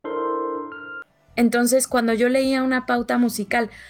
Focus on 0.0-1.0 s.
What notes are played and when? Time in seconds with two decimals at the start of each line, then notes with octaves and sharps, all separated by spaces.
0.04 D4 E4 A4 A#4 C5 C6
0.72 F6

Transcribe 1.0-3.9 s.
Entonces, cuando yo leía una pauta musical